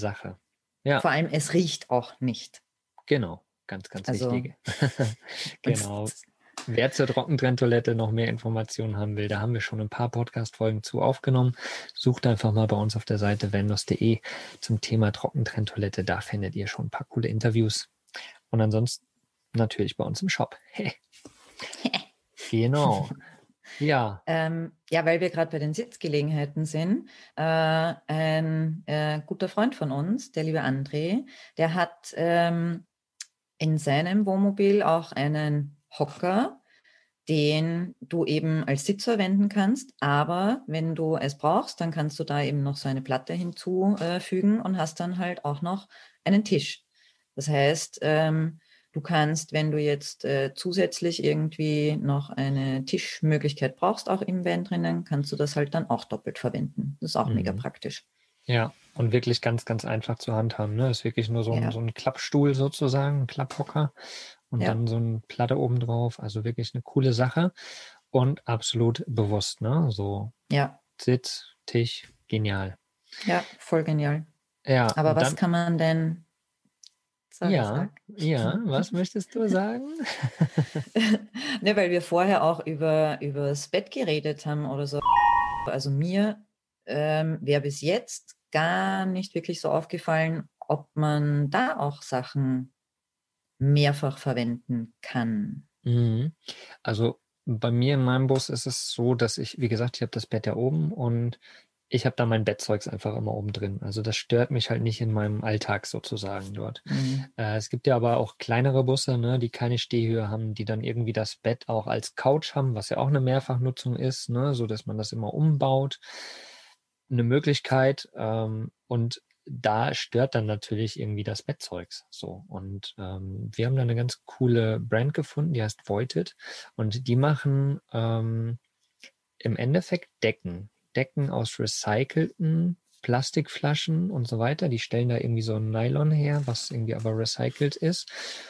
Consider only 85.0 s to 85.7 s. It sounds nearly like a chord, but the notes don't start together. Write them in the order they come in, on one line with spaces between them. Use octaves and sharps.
C#6 B5 A#5 G#5 A#6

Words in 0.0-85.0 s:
Sache. Ja. Vor allem, es riecht auch nicht. Genau, ganz, ganz also, wichtig. genau. Wer zur Trockentrenntoilette noch mehr Informationen haben will, da haben wir schon ein paar Podcast-Folgen zu aufgenommen. Sucht einfach mal bei uns auf der Seite vendos.de zum Thema Trockentrenntoilette. Da findet ihr schon ein paar coole Interviews. Und ansonsten natürlich bei uns im Shop. Hey. genau. Ja. Ähm, ja, weil wir gerade bei den Sitzgelegenheiten sind. Äh, ein äh, guter Freund von uns, der liebe André, der hat ähm, in seinem Wohnmobil auch einen Hocker, den du eben als Sitz verwenden kannst. Aber wenn du es brauchst, dann kannst du da eben noch so eine Platte hinzufügen und hast dann halt auch noch einen Tisch. Das heißt, ähm, Du kannst, wenn du jetzt äh, zusätzlich irgendwie noch eine Tischmöglichkeit brauchst, auch im Van drinnen, kannst du das halt dann auch doppelt verwenden. Das ist auch mhm. mega praktisch. Ja, und wirklich ganz, ganz einfach zu handhaben. Ne? Ist wirklich nur so ein, ja. so ein Klappstuhl sozusagen, ein Klapphocker und ja. dann so ein Platte oben drauf. Also wirklich eine coole Sache und absolut bewusst. Ne? So ja. Sitz, Tisch, genial. Ja, voll genial. Ja. Aber was kann man denn Sorry, ja, ja, was möchtest du sagen? ne, weil wir vorher auch über, über das Bett geredet haben oder so.